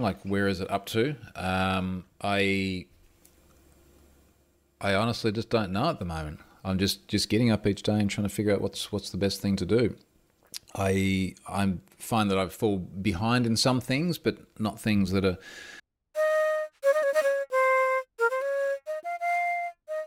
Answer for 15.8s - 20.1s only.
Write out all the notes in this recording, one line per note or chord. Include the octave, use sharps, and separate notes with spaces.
D#5
C#5
D#5
C#5
D#5
C#5
C5
A#4
C5
C#5
D#5
F5
F5
D#5